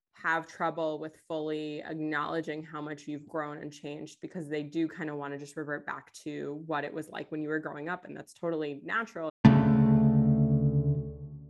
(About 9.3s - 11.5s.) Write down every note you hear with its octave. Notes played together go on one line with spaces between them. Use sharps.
D2 C#3 A3